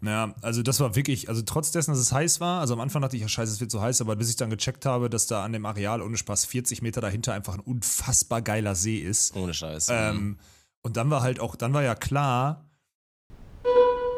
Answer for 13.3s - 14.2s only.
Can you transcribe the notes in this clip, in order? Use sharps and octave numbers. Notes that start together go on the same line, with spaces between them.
B4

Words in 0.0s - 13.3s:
Ja, also das war wirklich, also trotz dessen, dass es heiß war, also am Anfang dachte ich, ja scheiße, es wird so heiß, aber bis ich dann gecheckt habe, dass da an dem Areal ohne Spaß 40 Meter dahinter einfach ein unfassbar geiler See ist. Ohne Scheiß. Ähm, und dann war halt auch, dann war ja klar,